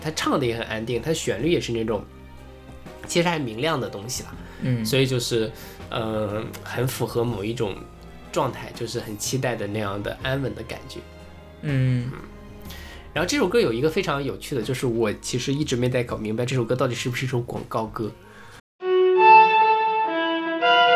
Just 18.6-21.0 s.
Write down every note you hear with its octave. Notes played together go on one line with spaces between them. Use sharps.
F#4
A4 A5
A4
E4
B4 F5